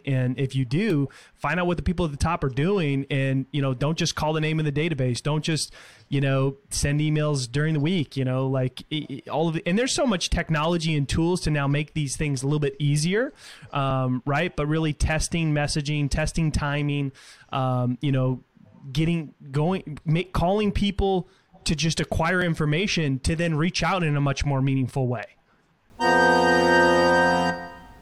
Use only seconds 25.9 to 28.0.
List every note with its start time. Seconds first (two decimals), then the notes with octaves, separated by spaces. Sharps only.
26.00 F2 F3 B3 A#5 G6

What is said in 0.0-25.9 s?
And if you do find out what the people at the top are doing and you know don't just call the name in the database. Don't just you know send emails during the week you know like all of it and there's so much technology and tools to now make these things a little bit easier um, right? But really testing messaging testing timing um, you know getting going make, calling people to just acquire information to then reach out in a much more meaningful way